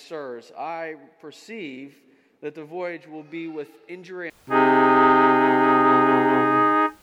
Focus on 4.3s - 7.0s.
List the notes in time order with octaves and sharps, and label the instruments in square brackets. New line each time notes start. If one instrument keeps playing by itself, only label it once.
[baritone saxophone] C3 [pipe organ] D#4 G#4